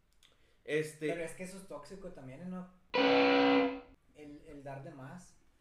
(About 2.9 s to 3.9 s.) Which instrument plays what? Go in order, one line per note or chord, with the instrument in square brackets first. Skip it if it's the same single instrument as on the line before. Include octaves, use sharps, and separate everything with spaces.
[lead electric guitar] C#4 B4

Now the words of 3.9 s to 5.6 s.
El, el dar de más.